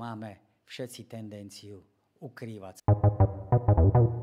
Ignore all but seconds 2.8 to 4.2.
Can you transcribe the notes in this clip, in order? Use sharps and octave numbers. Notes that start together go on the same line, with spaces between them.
G#2
G#2
G2
B2
G#2
E2
G2
B2
A#2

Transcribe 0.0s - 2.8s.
máme všetci tendenciu ukrývať